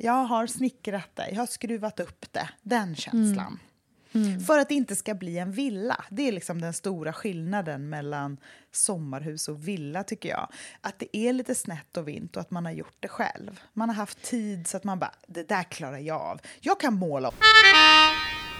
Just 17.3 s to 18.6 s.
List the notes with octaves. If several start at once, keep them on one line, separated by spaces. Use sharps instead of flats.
A4
A4
G4
D#4